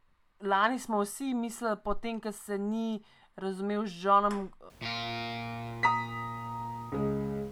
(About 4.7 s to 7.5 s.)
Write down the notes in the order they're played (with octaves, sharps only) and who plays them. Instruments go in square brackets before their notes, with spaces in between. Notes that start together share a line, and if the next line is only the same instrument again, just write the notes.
[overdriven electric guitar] A#2 F4
[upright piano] A#5 D#6 B6
[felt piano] C#2 G#3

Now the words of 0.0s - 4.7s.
Lani smo vsi mislili, potem, ko se ni razumel z Johnom,